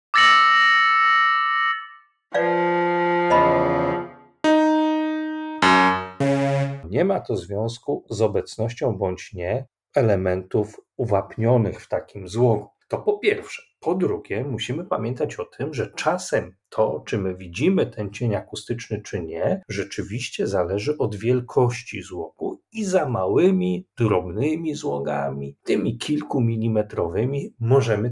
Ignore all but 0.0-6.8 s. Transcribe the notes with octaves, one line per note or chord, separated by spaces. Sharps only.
D6 E6 A6 A#6 C#7 F#7
F3 B4 D5 F5
E2 C#3 C5 D#5 B5
D#4
F#2
C#3